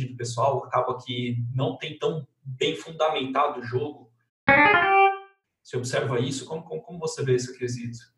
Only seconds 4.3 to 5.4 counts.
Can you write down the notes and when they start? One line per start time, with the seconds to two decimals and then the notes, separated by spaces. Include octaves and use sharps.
4.49 C#4
4.57 D4
4.65 G#4
4.74 F4
4.82 G4